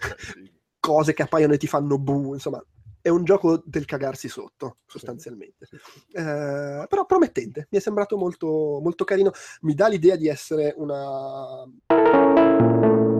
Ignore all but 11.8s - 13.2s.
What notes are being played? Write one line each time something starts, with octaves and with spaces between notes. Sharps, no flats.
E4 A#4
A4
A#4
C#4
E4
A#2
A3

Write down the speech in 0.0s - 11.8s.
cose che appaiono e ti fanno bu, insomma, è un gioco del cagarsi sotto, sostanzialmente. Eh, però promettente, mi è sembrato molto, molto carino, mi dà l'idea di essere una...